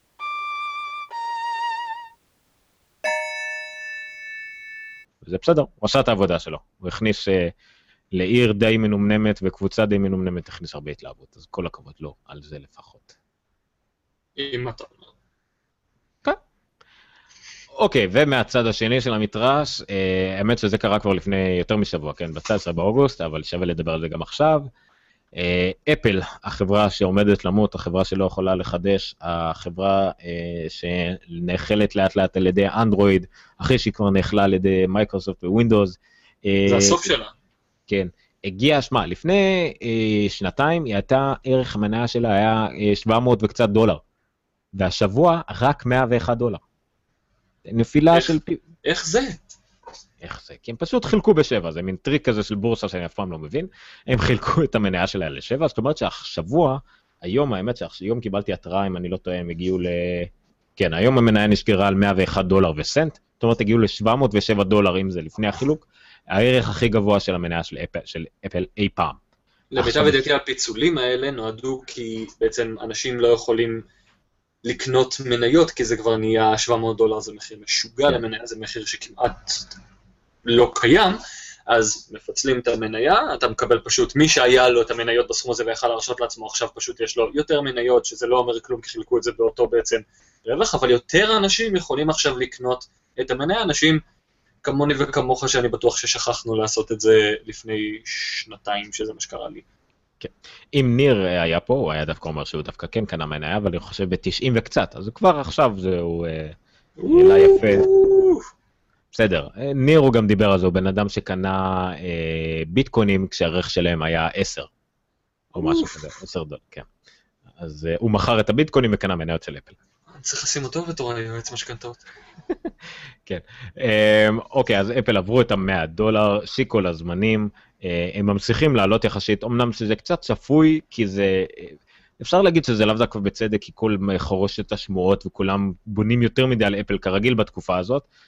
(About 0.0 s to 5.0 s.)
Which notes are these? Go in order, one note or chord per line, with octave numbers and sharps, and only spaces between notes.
D6
A#5
D#5 F#5 A#5 A6 C#7 E7